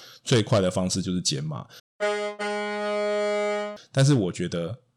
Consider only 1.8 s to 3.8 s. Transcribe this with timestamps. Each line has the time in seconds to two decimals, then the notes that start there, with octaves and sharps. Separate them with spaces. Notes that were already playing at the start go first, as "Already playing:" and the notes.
2.00 G#3
2.39 G#3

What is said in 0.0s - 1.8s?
最快的方式就是减码。